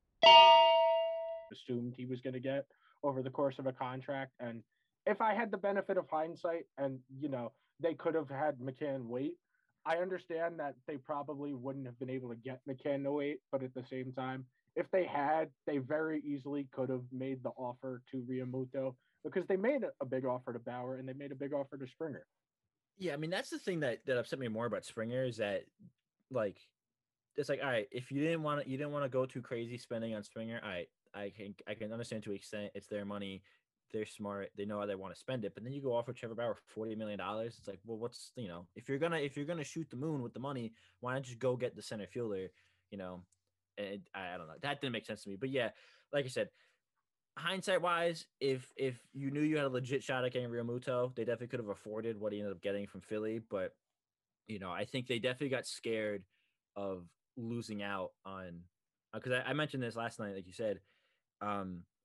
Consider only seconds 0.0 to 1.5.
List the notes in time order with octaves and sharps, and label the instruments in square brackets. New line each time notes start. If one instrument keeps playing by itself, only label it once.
[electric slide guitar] E5 A#5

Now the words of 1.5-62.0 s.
assumed he was going to get over the course of a contract. And if I had the benefit of hindsight and, you know, they could have had McCann wait, I understand that they probably wouldn't have been able to get McCann to wait. But at the same time, if they had, they very easily could have made the offer to Realmuto because they made a big offer to Bauer and they made a big offer to Springer. Yeah, I mean that's the thing that that upset me more about Springer is that like it's like all right, if you didn't want to you didn't want to go too crazy spending on Springer, right, I can I can understand to extent it's their money. They're smart. They know how they want to spend it. But then you go offer Trevor Bauer forty million dollars. It's like, well, what's you know, if you're gonna if you're gonna shoot the moon with the money, why not just go get the center fielder? You know, and I, I don't know. That didn't make sense to me. But yeah, like I said, hindsight wise, if if you knew you had a legit shot at getting Realmuto, they definitely could have afforded what he ended up getting from Philly. But you know, I think they definitely got scared of losing out on because uh, I, I, mentioned this last night, like you said. Um,